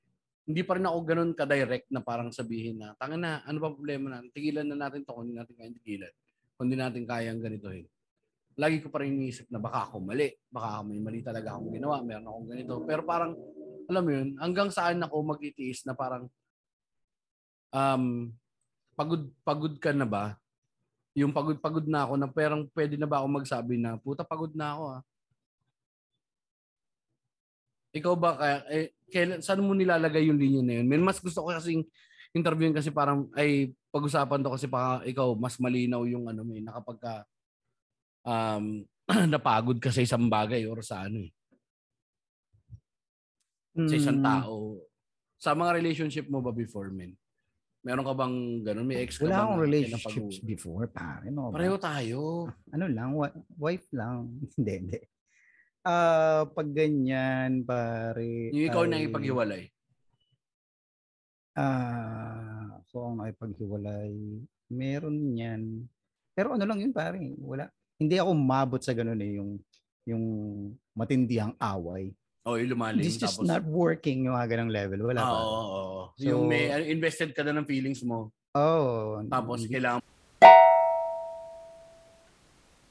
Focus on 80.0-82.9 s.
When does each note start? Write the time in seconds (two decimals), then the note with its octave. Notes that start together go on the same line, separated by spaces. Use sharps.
80.42 E5 F#5 A#5